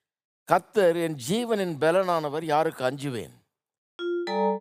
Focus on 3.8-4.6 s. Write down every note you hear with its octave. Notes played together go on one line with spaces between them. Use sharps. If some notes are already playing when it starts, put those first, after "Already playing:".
F4
G3 A4 D5 G#5 A#5